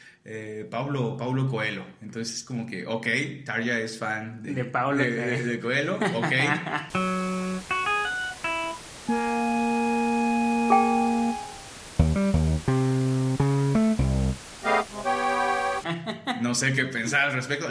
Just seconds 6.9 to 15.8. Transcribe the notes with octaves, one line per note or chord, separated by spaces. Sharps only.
F#3
F#4
G#4
F#5
E4
A#3 G#5
G#4 G5
D#2
G3
D#2
C3
C#3
A3
C2
C#3 A3 B3 G4 D#5 F5
C3 G#3
B3 G4 C#5 G5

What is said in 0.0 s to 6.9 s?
eh, Pablo, Pablo Coelho. Entonces es como que, ok, Tarja es fan de, Pablo de, Coelho, ok.